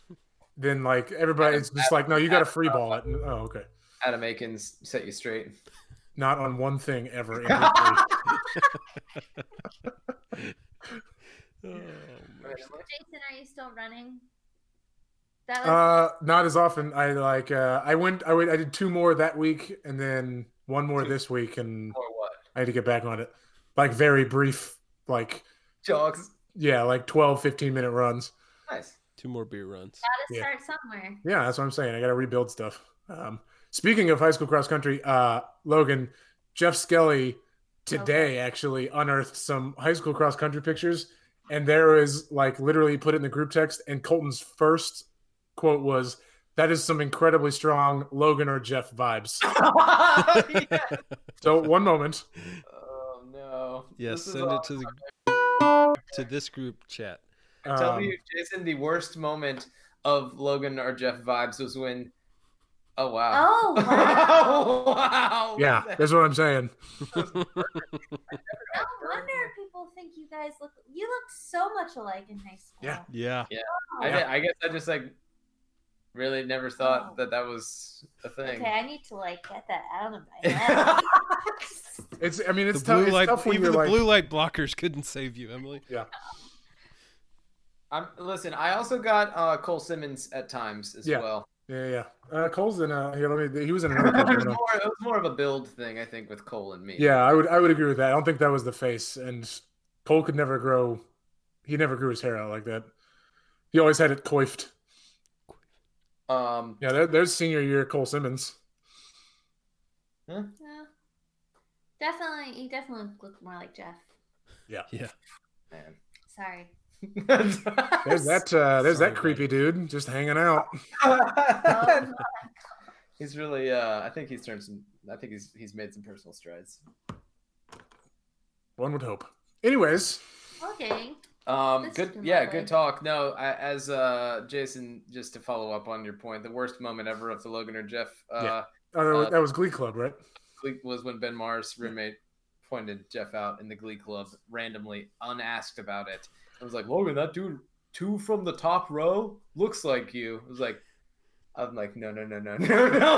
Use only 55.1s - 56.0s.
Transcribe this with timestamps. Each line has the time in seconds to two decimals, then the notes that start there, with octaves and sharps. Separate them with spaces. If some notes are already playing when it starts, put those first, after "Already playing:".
55.27 B4
55.60 D4